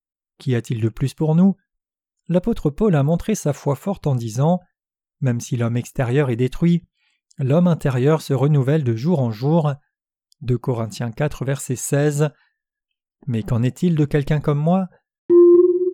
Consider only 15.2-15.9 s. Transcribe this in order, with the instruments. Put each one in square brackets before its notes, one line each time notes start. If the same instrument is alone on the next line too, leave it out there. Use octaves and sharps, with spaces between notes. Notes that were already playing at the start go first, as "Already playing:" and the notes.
[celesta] F4
F#4